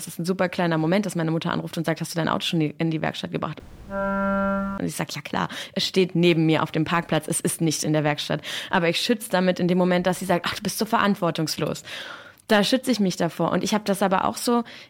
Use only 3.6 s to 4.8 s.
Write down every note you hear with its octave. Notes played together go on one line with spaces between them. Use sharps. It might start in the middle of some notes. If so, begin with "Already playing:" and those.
G3